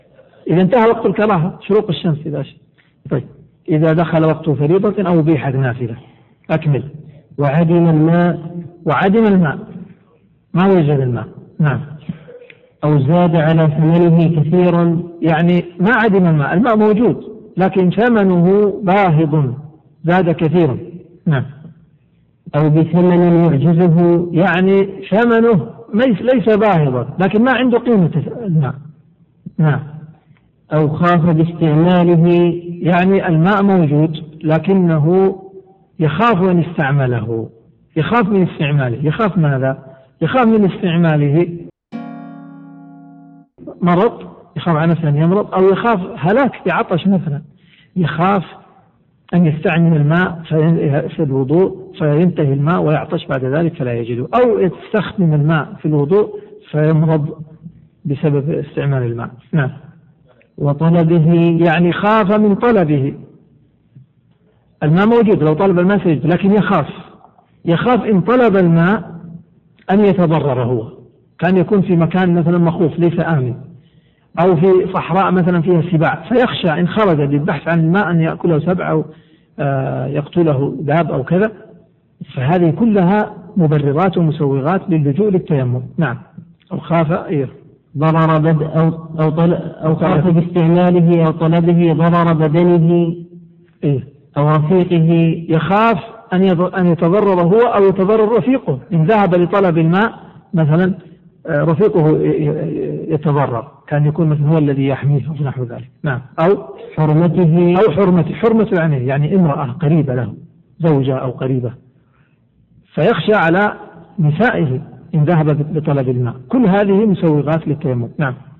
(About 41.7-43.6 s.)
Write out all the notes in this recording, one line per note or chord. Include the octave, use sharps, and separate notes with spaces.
E3 G3 A#3 C#4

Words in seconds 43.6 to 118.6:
مرض؟ يخاف على نفسه أن يمرض أو يخاف هلاك بعطش مثلا. يخاف أن يستعمل الماء في الوضوء فينتهي الماء ويعطش بعد ذلك فلا يجده. أو يستخدم الماء في الوضوء فيمرض بسبب استعمال الماء. نعم. وطلبه يعني خاف من طلبه. الماء موجود لو طلب الماء سيجد لكن يخاف. يخاف إن طلب الماء أن يتضرر هو. كان يكون في مكان مثلا مخوف ليس آمن. أو في صحراء مثلا فيها سباع فيخشى إن خرج للبحث عن الماء أن يأكله سبع أو آه، يقتله داب أو كذا. فهذه كلها مبررات ومسوغات للجوء للتيمم. نعم. أو خاف إيه. ضرر بد أو أو, طل أو خاف باستعماله أو طلبه ضرر بدنه. إيه؟ أو رفيقه. يخاف أن أن يتضرر هو أو يتضرر رفيقه. إن ذهب لطلب الماء مثلا رفيقه يتضرر. كان يكون مثلا هو الذي يحميه أو نحو ذلك. نعم. أو حرمته. أو حرمته. حرمة يعني يعني امرأة قريبة له زوجة أو قريبة. فيخشى على نسائه إن ذهب لطلب الماء. كل هذه مسوغات للتيمم. نعم.